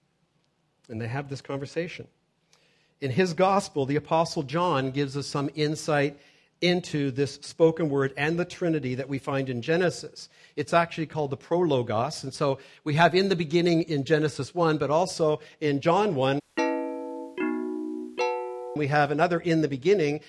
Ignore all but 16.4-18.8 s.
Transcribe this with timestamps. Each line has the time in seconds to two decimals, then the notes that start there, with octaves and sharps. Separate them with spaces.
16.57 C#4 E4 B4 D#5 A5
17.38 B3 D#4 F#4
18.18 F#4 B4 F#5 A5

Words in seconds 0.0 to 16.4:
And they have this conversation. In his gospel, the Apostle John gives us some insight into this spoken word and the Trinity that we find in Genesis. It's actually called the prologos. And so we have in the beginning in Genesis 1, but also in John 1,